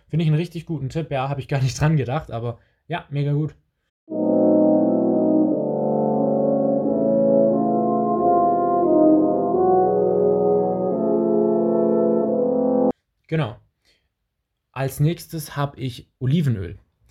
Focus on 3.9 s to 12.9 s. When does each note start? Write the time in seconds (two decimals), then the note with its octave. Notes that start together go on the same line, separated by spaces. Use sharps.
4.11 B2 F#3 A3 C4 D#4
4.79 E4
5.12 D#4
5.46 G2 D3 F3 A3 D4
6.13 C#4
6.81 E2 C#3 E3 A3 C#4
7.50 F4
8.16 E2 C3 F3 G#3 F4
8.84 D#4
9.18 F4
9.52 E2 B2 F#3 F#4
9.86 G#4
10.87 C#3 F3 A3
11.55 B4
12.23 G#2 F3 A3 C4 B4